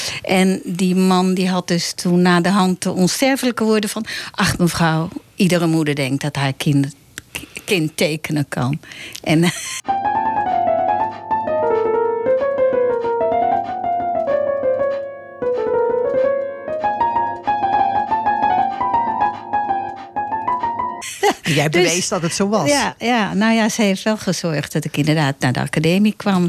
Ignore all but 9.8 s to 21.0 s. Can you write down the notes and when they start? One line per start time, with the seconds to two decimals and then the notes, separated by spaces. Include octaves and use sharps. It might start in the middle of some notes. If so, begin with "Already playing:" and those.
9.88 G5
10.05 G#5
10.15 A5
10.25 A5
10.36 G#5
10.46 F#5
10.52 F5
10.67 E5
10.79 F#5
10.88 G#5
11.00 A5
11.31 A5
11.47 D#5
11.63 A#4
11.70 A4
11.85 A4
11.94 A#4
12.26 C5
12.41 C#5
12.58 C5
12.73 B4
12.90 A#4
13.04 A#4
13.21 E5
13.32 F5
13.42 F#5
13.52 G5
13.69 F#5
13.84 F5
14.00 F5
14.15 E5
14.27 C#5
14.31 D5
14.47 C#5
14.63 C5
14.79 C#5
15.42 B4
15.58 A4
15.67 B4
15.74 A#4
15.90 B4
16.05 C#5
16.14 C5
16.24 C#5
16.68 D#5
16.84 G#5
17.00 A#5
17.16 A#5
17.47 G#5
17.63 G5
17.73 G#5
17.79 G5
17.95 G#5
18.11 A5
18.26 G#5
18.42 G#5
18.50 F#5
18.58 G5
18.81 B5
18.94 A#5
19.07 A5
19.21 G#5
19.53 G#5
19.69 G5
20.16 G#5
20.32 A5
20.48 B5
20.63 A#5
20.79 B5